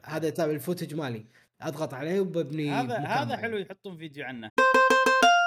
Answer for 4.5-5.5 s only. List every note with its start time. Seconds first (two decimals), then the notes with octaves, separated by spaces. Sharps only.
4.58 C5
4.74 C5
4.90 C5
5.06 C5
5.22 F5